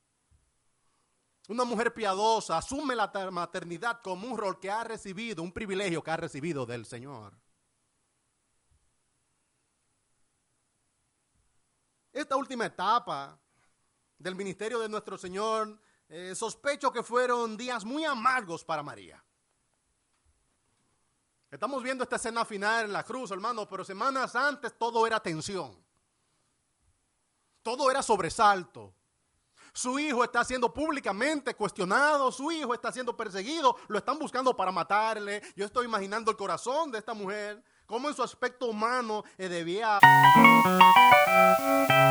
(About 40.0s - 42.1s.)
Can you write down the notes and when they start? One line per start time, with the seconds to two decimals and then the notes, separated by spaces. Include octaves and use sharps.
40.03 C#3 F#5 A#5
40.24 G5 B5
40.35 E3 A#3 C#4
40.44 A#5 C#6
40.65 F#3
40.81 A#5 C#6
40.96 B3 G5 B5
41.12 D5 F#5
41.27 F#3 E5 G5
41.59 C#4
41.89 C#3 E5 G5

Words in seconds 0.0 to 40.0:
Una mujer piadosa asume la maternidad como un rol que ha recibido, un privilegio que ha recibido del Señor. Esta última etapa del ministerio de nuestro Señor, eh, sospecho que fueron días muy amargos para María. Estamos viendo esta escena final en la cruz, hermano, pero semanas antes todo era tensión. Todo era sobresalto. Su hijo está siendo públicamente cuestionado, su hijo está siendo perseguido, lo están buscando para matarle. Yo estoy imaginando el corazón de esta mujer, cómo en su aspecto humano eh, debía